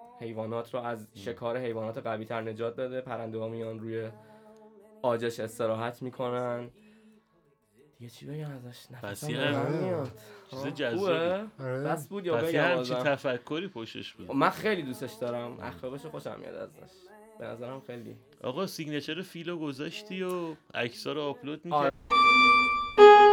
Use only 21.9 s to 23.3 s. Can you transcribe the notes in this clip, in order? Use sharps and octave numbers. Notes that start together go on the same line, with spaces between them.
D6
G#4